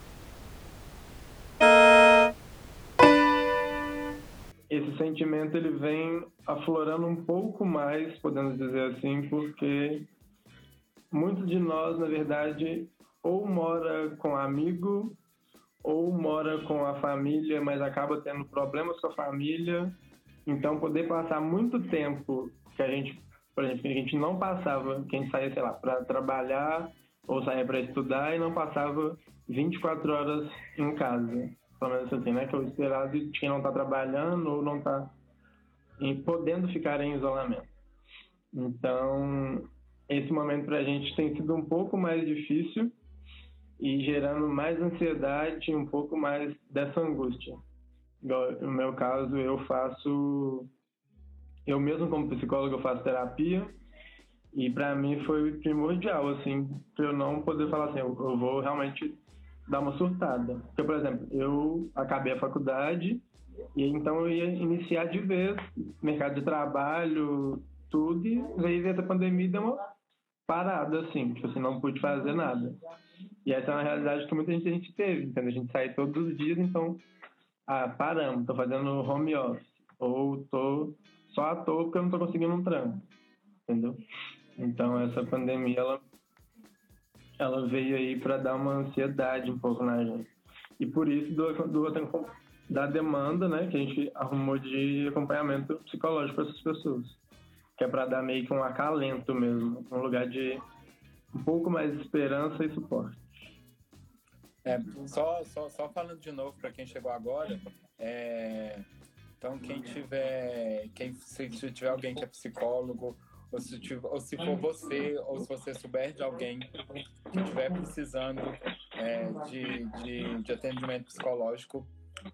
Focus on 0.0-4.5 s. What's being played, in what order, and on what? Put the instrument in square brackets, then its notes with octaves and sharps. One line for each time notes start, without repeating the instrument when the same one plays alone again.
[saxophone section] A#3 A4 D#5
[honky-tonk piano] D4 B4